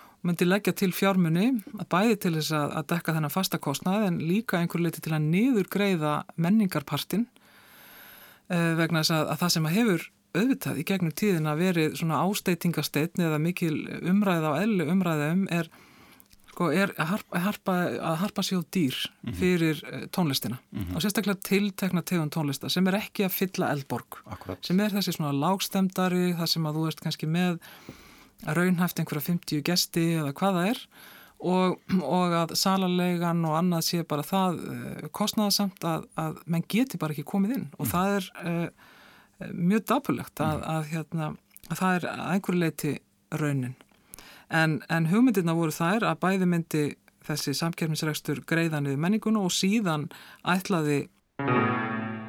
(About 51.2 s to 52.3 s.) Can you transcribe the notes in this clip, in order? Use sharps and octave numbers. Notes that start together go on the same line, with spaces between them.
C#3
B2
A2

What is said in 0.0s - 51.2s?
myndi leggja til fjármunni bæði til þess að, að dekka þennan fastakostnað en líka einhver leiti til að niður greiða menningarpartin vegna þess að, að það sem að hefur auðvitað í gegnum tíðin að verið svona ásteitingasteitn eða mikil umræða og elli umræða um er sko, er að harpa, að harpa sér dýr mhm. fyrir -hmm. tónlistina mm -hmm. og sérstaklega tiltekna tegum tónlista sem er ekki að fylla eldborg Akkurat. sem er þessi svona lágstemdari það sem að þú ert kannski með raunhæft einhverja 50 gesti eða hvað það er og, og að salarlegan og annað sé bara það uh, kostnaðasamt að, að menn geti bara ekki komið inn. Og mm. það er uh, mjög dapulegt að, að, hérna, að það er að einhverju leiti raunin. En, en hugmyndirna voru þær að bæði myndi þessi samkermisregstur greiðanið menninguna og síðan ætlaði